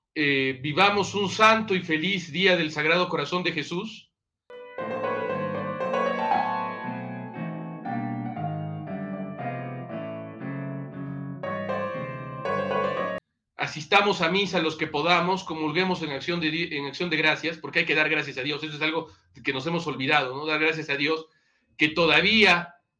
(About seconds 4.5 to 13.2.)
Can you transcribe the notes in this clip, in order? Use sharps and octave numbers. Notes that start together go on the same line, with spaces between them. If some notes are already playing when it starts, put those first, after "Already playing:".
Already playing: B4 D5
A2 F3 A#3 D4 F4 C5
C5
B4 C#5
B4
G#2 D#3 G3 A#3 D4 C5
C5 D5
A#2 F#3 A#3 C5
B4 C#5
C#5 D#5
G5 A5
A2 F#3 B3 E4 A4 F#5 G#5
B2 F#3 A3 C4
E3 A3 C4 D#4 F#4
B2 G3 A#3 D4 F5 G5
F#5
G#2 D#3 G#3 D#5 F5
F#2 D3 G3 D5 E5
D5 E5
C3 F3 G#3 B3 D#5 F5
A2 E3 A3 C#4 D5 E5
C#3 F#3 A3 C4
F2 C#3 F#3
G#2 E3 G3 C#5 D#5
C5 D5
D2 C3 E3 G#3 C4
G2 D3 F#3 B4 C#5
C5
B4 C#5
C5 D5
A2 F#3 A3 C#4 C#5 D#5